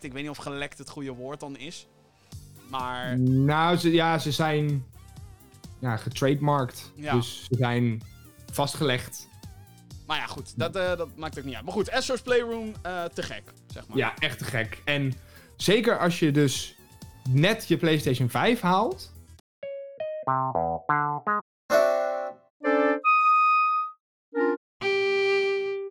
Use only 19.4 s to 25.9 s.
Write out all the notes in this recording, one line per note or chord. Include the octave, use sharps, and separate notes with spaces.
C#5
D#5
C3
E2
D3
G#3
C4 D4 F#4 E5
C#4 D4 A4 C5 D5
D#6
C#4 D4 F4 A#4
G4